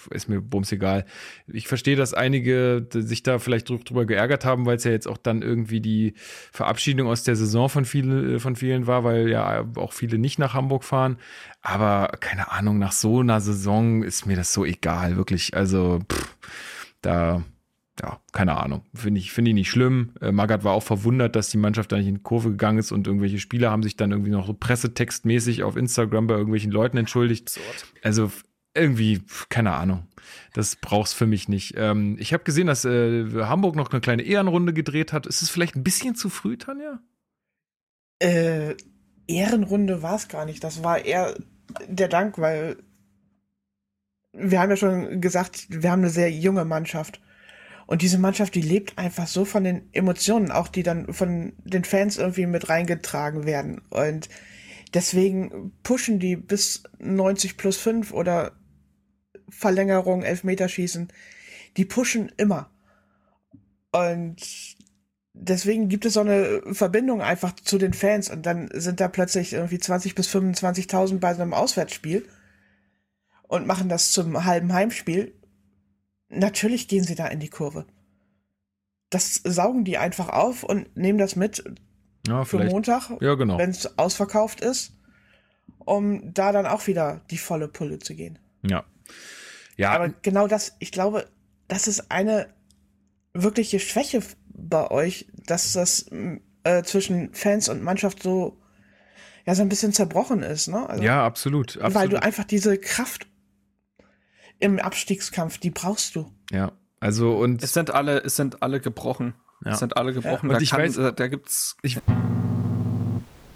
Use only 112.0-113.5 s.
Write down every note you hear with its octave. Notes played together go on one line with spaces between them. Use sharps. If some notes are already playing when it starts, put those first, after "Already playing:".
G#2 B2 F3 A#3